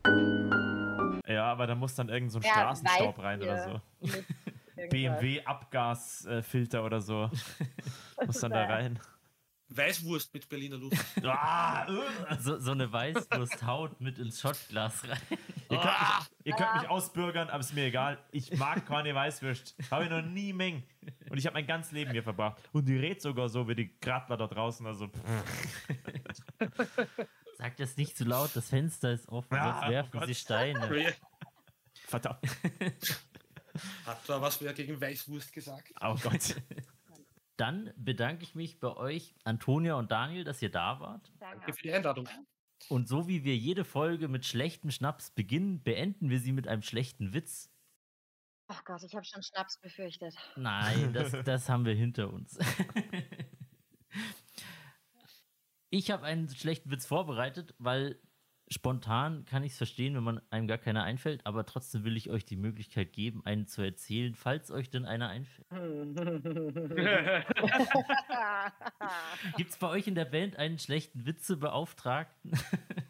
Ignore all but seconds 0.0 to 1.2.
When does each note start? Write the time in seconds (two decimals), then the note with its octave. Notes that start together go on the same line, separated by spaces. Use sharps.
0.05 G#2 G#3 B3 D4 F#6
0.52 F6
0.99 F#3 C#4 D6